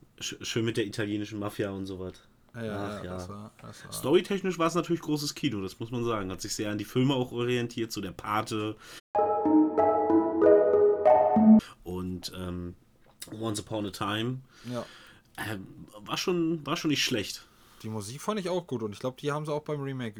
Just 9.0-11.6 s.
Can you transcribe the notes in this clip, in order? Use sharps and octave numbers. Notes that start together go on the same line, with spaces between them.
A4 D#5 G#5
D#4
A4 E5 G#5
E4
G#4 B4 D#5
G#4
D#5 F#5 A5
A3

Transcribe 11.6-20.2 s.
und ähm, Once Upon a Time. Ja. Ähm, war, schon, war schon nicht schlecht. Die Musik fand ich auch gut und ich glaube, die haben sie auch beim Remake